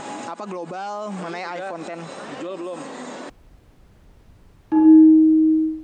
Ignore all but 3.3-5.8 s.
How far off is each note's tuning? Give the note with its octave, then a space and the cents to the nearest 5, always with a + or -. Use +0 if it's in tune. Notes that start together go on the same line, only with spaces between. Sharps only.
D#4 +25